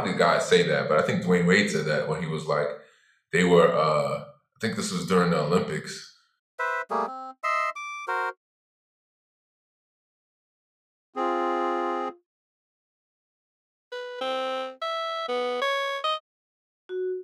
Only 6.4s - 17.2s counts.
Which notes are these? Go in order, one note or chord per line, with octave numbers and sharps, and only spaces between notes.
B4 C5 E5
G3 A3 A#3 G#4
C4
D#5 E5 C6 E6
D6
F#4 A#4 C5
C4 F4 G#4
B4
C4
E5
B3
C#5
D#5
F#4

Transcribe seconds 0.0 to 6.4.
of the guys say that, but I think Dwyane Wade said that when he was like they were uh I think this was during the Olympics